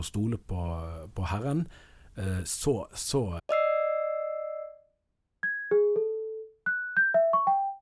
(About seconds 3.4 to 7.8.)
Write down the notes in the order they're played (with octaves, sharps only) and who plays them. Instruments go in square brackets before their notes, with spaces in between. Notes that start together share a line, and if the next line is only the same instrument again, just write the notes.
[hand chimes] D5 D#5 E6 C7
[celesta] G#6
G#4
A4
F#6
G6
E5
C#6
G5